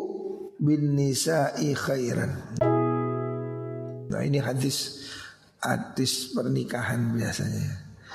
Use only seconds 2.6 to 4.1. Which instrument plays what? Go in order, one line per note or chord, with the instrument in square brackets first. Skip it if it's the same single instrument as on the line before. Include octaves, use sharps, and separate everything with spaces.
[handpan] B2 G#4 [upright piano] E4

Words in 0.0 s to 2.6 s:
bin nisa'i khairan.